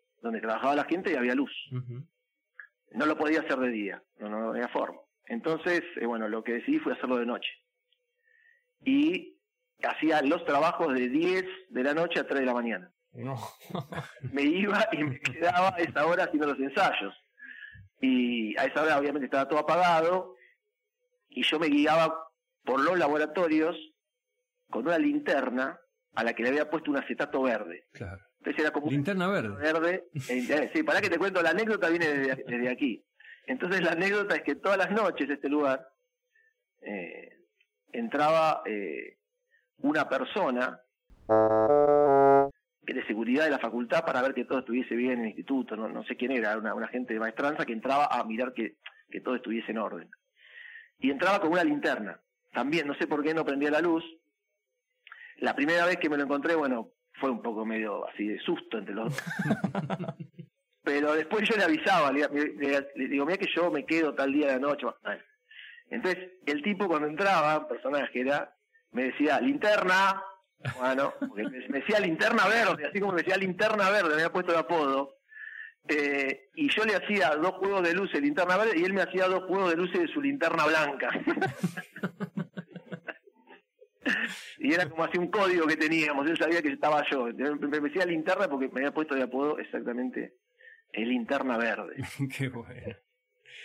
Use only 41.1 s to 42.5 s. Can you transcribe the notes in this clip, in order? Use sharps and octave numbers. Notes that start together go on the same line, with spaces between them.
A2
A2
D3
D3
C#3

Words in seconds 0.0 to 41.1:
donde trabajaba la gente y había luz. No lo podía hacer de día, no, no había forma. Entonces, eh, bueno, lo que decidí fue hacerlo de noche y hacía los trabajos de 10 de la noche a 3 de la mañana. me iba y me quedaba a esa hora haciendo los ensayos. Y a esa hora obviamente estaba todo apagado y yo me guiaba por los laboratorios con una linterna a la que le había puesto un acetato verde. Claro. Entonces era como linterna verde. verde. Eh, sí, para que te cuento, la anécdota viene desde, desde, aquí. Entonces la anécdota es que todas las noches este lugar eh, entraba eh, una persona